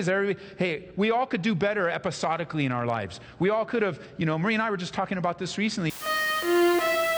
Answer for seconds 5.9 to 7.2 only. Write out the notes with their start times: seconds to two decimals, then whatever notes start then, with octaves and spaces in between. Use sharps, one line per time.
6.03 D#5
6.45 F4
6.82 E5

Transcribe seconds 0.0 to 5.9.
Is there, hey, we all could do better episodically in our lives. We all could have, you know, Marie and I were just talking about this recently.